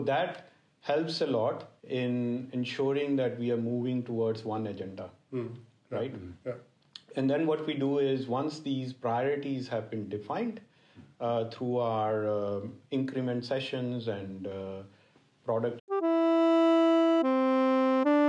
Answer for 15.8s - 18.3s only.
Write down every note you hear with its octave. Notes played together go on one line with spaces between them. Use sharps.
G4
E4
C4
D4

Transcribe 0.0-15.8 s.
that helps a lot in ensuring that we are moving towards one agenda hmm. right yeah. and then what we do is once these priorities have been defined uh, through our uh, increment sessions and uh, product